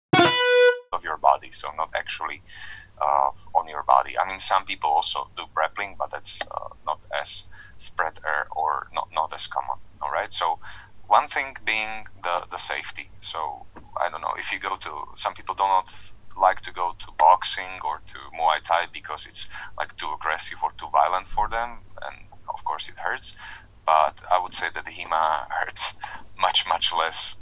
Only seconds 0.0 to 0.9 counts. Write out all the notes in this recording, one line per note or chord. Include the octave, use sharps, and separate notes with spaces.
F#4
F4
B4